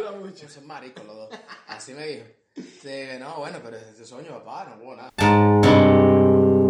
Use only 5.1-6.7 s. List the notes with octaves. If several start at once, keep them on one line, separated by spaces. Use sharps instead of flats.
G#2 A5
G2 C3 G#3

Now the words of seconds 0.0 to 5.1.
Dura mucho. Son maricos los dos. Así me dijo. Sí, no, bueno, pero es de sueño, papá, no puedo nada.